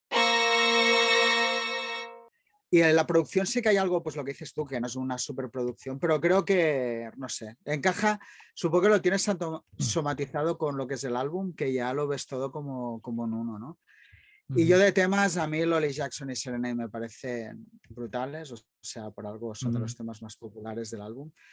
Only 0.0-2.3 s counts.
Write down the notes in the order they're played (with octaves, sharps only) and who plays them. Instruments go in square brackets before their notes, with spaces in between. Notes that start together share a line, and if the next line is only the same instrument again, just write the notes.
[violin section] A#3 C5 C#6 E6 A#6